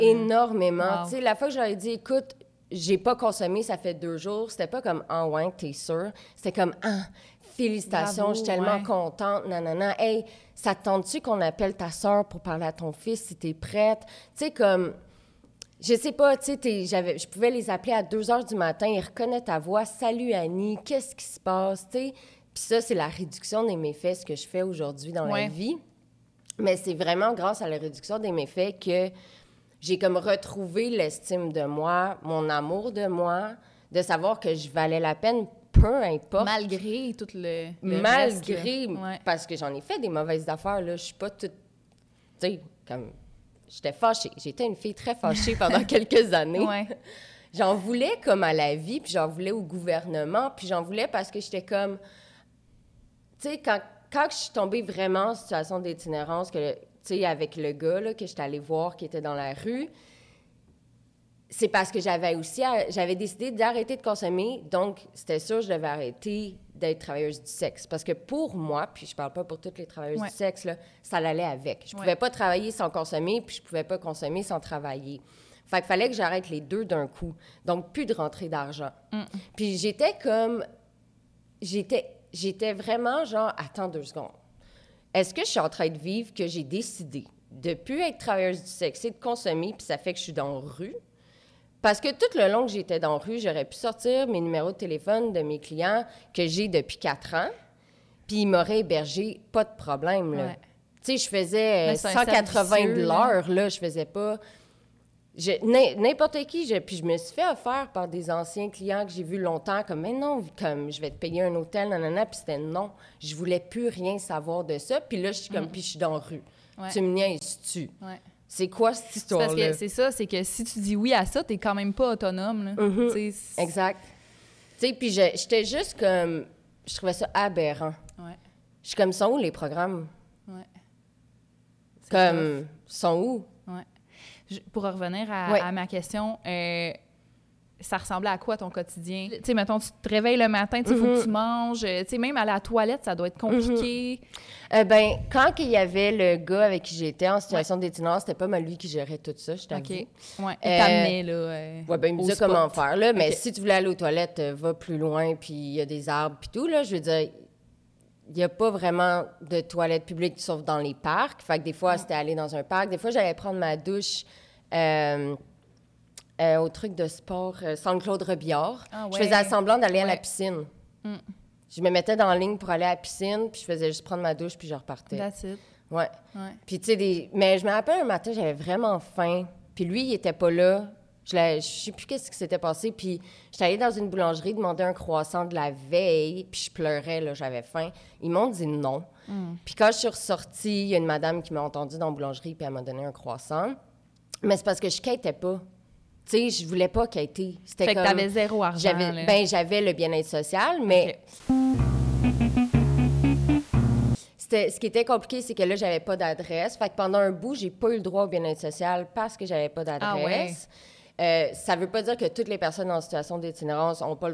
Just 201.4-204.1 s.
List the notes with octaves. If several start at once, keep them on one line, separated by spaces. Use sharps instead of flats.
C4
C2 A#2
B3
A#3
B3
C#2 C#3 A#3
B3
C#4
D4
C2 A#2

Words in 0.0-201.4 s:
énormément. Wow. Tu sais, la fois que je leur ai dit, écoute, j'ai pas consommé, ça fait deux jours, c'était pas comme, ah ouais, t'es sûr? C'était comme, ah, félicitations, Bravo, je suis tellement ouais. contente, nanana. Hey, ça te tente-tu qu'on appelle ta soeur pour parler à ton fils si t'es prête? Tu sais, comme, je sais pas, tu sais, j'avais- je pouvais les appeler à 2 heures du matin, ils reconnaissent ta voix. Salut Annie, qu'est-ce qui se passe, tu sais? Puis ça, c'est la réduction des méfaits, ce que je fais aujourd'hui dans Ouais. la vie. Mais c'est vraiment grâce à la réduction des méfaits que j'ai comme retrouvé l'estime de moi, mon amour de moi, de savoir que je valais la peine, peu importe. Malgré tout le. le malgré. Ouais. parce que j'en ai fait des mauvaises affaires, là. Je suis pas toute. Tu sais, comme. J'étais fâchée. J'étais une fille très fâchée pendant quelques années. Ouais. J'en voulais comme à la vie, puis j'en voulais au gouvernement, puis j'en voulais parce que j'étais comme. Tu sais, quand, quand je suis tombée vraiment en situation d'itinérance, que, tu sais, avec le gars là, que j'étais allée voir qui était dans la rue, c'est parce que j'avais aussi, j'avais décidé d'arrêter de consommer, donc c'était sûr je devais arrêter d'être travailleuse du sexe. Parce que pour moi, puis je parle pas pour toutes les travailleuses Ouais. du sexe, là, ça l'allait avec. Je Ouais. pouvais pas travailler sans consommer, puis je pouvais pas consommer sans travailler. Fait qu'il fallait que j'arrête les deux d'un coup. Donc, plus de rentrée d'argent. Puis j'étais comme... J'étais, j'étais vraiment genre, attends deux secondes. Est-ce que je suis en train de vivre que j'ai décidé de plus être travailleuse du sexe et de consommer, puis ça fait que je suis dans la rue? Parce que tout le long que j'étais dans la rue, j'aurais pu sortir mes numéros de téléphone de mes clients que j'ai depuis quatre ans, puis ils m'auraient hébergé, pas de problème, là. Ouais. Tu sais, je faisais euh, Mais c'est un 180 cercle de l'heure, là, je faisais pas... N'importe qui, je- puis je me suis fait offert par des anciens clients que j'ai vus longtemps, comme, mais non, comme, je vais te payer un hôtel, nanana, puis c'était non. Je voulais plus rien savoir de ça, puis là, je suis comme, puis je suis dans la rue. Mm. Ouais. Tu me niaises-tu? Ouais. C'est quoi cette histoire-là? c'est ça, c'est que si tu dis oui à ça, t'es quand même pas autonome. Là. Mm-hmm. Exact. Tu sais, puis je- j'étais juste comme. Je trouvais ça aberrant. Ouais, Je suis comme, sont où les programmes? ouais. Comme, sont où? Ouais. Je- pour revenir à, Ouais. à ma question, euh, ça ressemblait à quoi ton quotidien? Tu sais, mettons, tu te réveilles le matin, tu sais, faut Mm-hmm. que tu manges. euh, Tu sais, même à la toilette, ça doit être compliqué. Eh ben, quand il y avait le gars avec qui j'étais en situation d'itinérance, c'était pas mal lui qui gérait tout ça, je t'avoue. OK. Ouais. Il Euh, t'amenait, là. euh, Ouais, ben, il me disait comment faire, là. Mais si tu voulais aller aux toilettes, va plus loin, puis il y a des arbres, puis tout, là. Je veux dire, il n'y a pas vraiment de toilettes publiques, sauf dans les parcs. Fait que des fois, c'était aller dans un parc. Des fois, j'allais prendre ma douche au truc de sport euh, Saint-Claude Rebillard. Ah Je faisais semblant d'aller à la piscine. Mm. Je me mettais dans la ligne pour aller à la piscine, puis je faisais juste prendre ma douche, puis je repartais. That's it. Ouais. Ouais. Puis, tu sais, des... mais je me rappelle un matin, j'avais vraiment faim. Puis lui, il était pas là. Je, je sais plus qu'est-ce qui s'était passé. Puis j'étais allée dans une boulangerie demander un croissant de la veille. Puis je pleurais, là, j'avais faim. Ils m'ont dit non. Puis quand je suis ressortie, il y a une madame qui m'a entendue dans la boulangerie, puis elle m'a donné un croissant. Mais c'est parce que je quittais pas. Tu sais, je voulais pas quitter. C'était Fait que comme- t'avais zéro argent, J'avais, ben, j'avais le bien-être social, mais